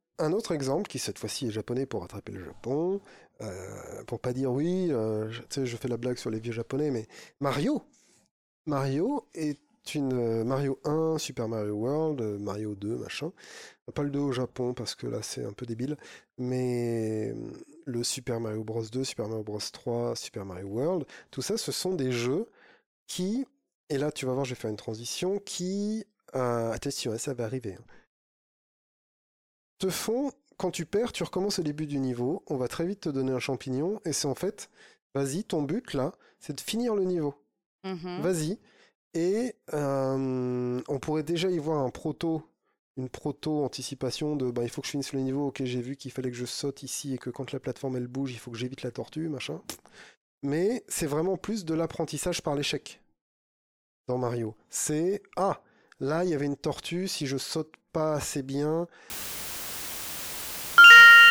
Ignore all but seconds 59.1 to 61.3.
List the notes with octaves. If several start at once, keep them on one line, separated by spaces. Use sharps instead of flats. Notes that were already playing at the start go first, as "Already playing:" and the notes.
F6
F7
A#6